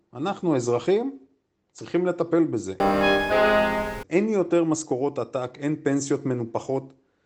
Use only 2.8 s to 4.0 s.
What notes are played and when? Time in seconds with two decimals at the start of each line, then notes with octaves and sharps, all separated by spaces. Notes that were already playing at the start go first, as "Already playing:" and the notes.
Already playing: G2 D#3 G3 C4
2.99 G#5
3.29 C3 F3 G#3